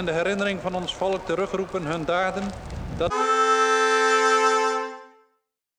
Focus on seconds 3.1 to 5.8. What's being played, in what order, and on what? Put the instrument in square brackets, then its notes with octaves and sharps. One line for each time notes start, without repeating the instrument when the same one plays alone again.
[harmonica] C4 A4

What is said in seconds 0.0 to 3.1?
de herinnering van ons volk terugroepen hun daden, dat